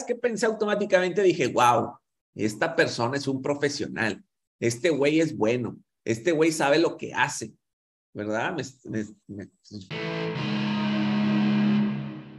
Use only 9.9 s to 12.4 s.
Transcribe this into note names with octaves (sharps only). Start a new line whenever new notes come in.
E3 A3
C#2 D#4